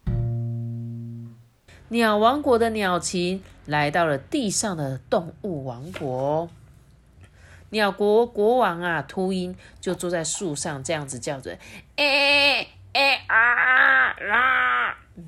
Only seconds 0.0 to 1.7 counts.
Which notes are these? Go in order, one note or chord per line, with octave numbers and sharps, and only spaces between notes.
A#2 A#3